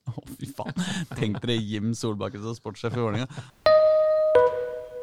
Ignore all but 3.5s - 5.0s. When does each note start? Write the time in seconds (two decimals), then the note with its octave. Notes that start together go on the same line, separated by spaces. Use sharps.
3.66 D#5
4.35 B4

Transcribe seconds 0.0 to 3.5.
Å, fy faen. Tenk dere Jim Solbakken som sportssjef i Vålerenga.